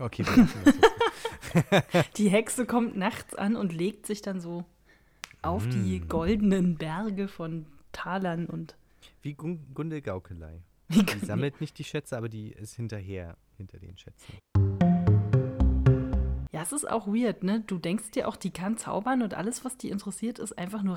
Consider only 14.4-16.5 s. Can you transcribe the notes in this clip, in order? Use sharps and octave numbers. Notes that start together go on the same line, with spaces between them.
G2
F3
G#2
C3
C2
C3
C2